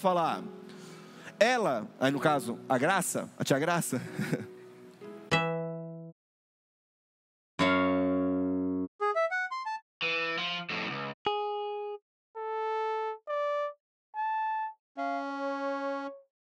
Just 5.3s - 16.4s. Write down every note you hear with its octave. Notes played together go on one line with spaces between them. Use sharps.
E3 E5
F#2 C#5 F5
G#4
E5
F#5
C6
A5
E3
F3
F2 A2
C#2 F#2
G#4
A4
D5
A5
C#4 F5
C#5